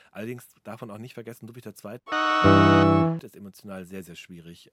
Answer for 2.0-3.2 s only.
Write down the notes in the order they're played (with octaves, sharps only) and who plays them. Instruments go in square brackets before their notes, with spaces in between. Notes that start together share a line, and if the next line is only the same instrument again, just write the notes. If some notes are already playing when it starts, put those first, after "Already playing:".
[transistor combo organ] D#4 F#5 [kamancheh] C#6 E6
[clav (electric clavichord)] G2 [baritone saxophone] E3